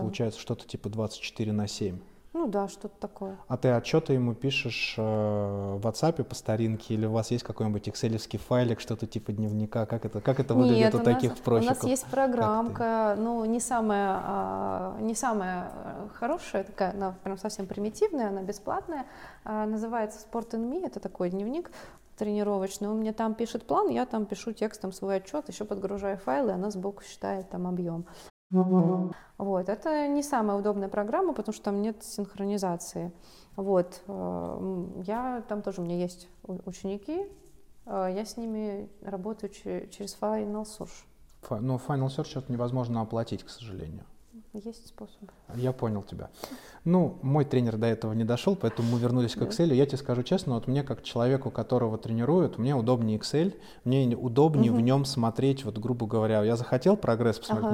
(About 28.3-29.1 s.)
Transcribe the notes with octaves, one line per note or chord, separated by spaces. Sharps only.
F#3
F#3
E3
F#3